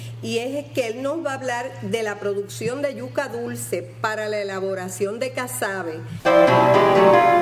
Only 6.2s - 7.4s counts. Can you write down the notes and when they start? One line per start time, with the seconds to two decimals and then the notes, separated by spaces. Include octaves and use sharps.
6.25 F3 E4 C5 D5 G5
6.47 B2 F#3 G3 E4
6.74 E3 G#3 G4
6.95 F#3 G3 A3
7.13 F4